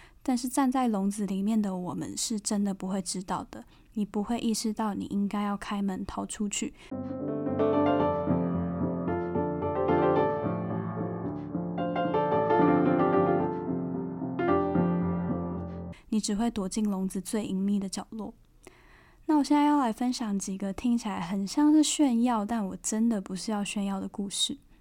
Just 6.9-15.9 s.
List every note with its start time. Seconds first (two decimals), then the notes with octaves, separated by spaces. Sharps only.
6.91 G1 C4
7.10 C4
7.19 G2 D3
7.28 A3
7.46 G1 C4
7.59 A3 D4
7.73 G2 D3 A4 D5
7.86 C5 F5
8.00 F1 A4 D5
8.27 F2 C3 F3
8.54 F1
8.80 F2 C3 F3
9.07 F1 F4 A4
9.34 F2 D3 A4 D5
9.62 F1 A4 D5
9.75 G4 C5
9.88 F2 D3 F4 A4
9.98 D5
10.02 G4 C5
10.16 A1 A4 D5
10.43 A2 F3
10.70 A1
10.97 A2 F3
11.24 D2
11.50 D3 F3
11.78 D2 C5 F5
11.95 C5 F5
12.05 D3 F3
12.14 A4 D5
12.31 A1 A4 D5
12.50 F4 A4
12.59 G2 D3 F3 D4
12.68 C4 F4
12.85 A1 C4 F4
12.99 D4 G4
13.12 G2 D3 F3 D4 G4
13.26 F4 A4
13.40 C2 F4 A4
13.67 C3 F3
13.94 C2
14.21 C3 F3
14.39 F4
14.48 F1 D4 G4
14.75 F2 F3
15.01 F1
15.29 F2 F3
15.56 F1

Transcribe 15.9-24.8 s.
你只会躲进笼子最隐秘的角落。那我现在要来分享几个听起来很像是炫耀，但我真的不是要炫耀的故事。